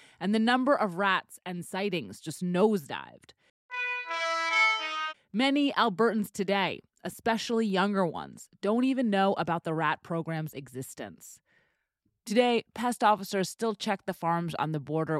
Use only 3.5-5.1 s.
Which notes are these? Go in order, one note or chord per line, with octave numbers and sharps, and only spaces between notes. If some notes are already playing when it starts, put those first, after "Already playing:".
B4
E4
A4
D#4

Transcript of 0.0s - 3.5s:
and the number of rats and sightings just nosedived.